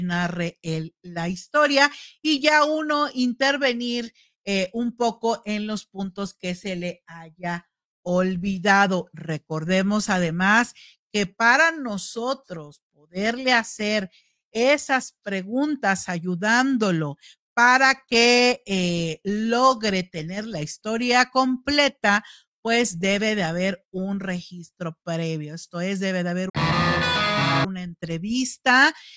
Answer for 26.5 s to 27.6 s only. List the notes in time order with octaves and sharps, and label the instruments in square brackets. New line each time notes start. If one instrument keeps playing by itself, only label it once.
[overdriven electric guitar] D2 E3
E2 F3
B4
G#3
C#3 E3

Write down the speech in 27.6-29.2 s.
una entrevista